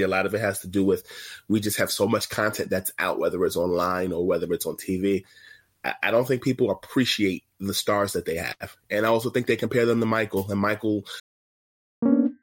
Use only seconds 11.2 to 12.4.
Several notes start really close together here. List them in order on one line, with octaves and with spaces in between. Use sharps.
A#3 C#4 B3 D4